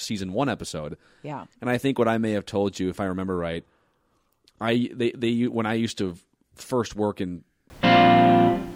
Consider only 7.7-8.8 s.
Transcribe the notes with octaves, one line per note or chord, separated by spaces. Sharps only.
A#2 F3 G3 C4 D4 F4